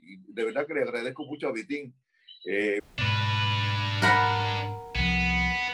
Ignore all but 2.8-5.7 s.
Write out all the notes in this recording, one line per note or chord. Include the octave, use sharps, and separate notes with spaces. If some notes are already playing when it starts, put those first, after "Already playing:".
G#2 B2 D4 B4
A#4 F#5 B5
C2 C3 F3 B3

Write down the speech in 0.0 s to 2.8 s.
y de verdad que le agradezco mucho a Vitín. Eh,